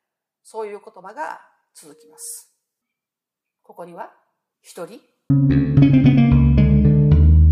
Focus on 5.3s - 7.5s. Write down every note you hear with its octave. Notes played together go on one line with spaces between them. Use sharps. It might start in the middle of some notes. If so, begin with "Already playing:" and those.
Already playing: C#3 C4
D2
C#3
C#4
C4
C#3 B3
A#3
C#2
D3 G#3
D3
D#2